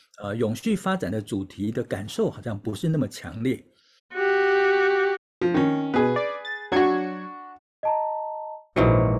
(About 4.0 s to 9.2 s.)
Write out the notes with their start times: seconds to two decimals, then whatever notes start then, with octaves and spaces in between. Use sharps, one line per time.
4.14 F#4 G4
5.41 F3
5.54 D#3 C#4
5.94 B2 G#4 B4
6.16 D5
6.45 A6
6.72 F#3 D4 F#4 C#6 G#6
7.83 D#5 A5 A#5
8.76 A#1 G#2 E3 F#3 C#7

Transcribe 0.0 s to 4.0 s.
呃永续发展的主题的感受好像不是那么强烈。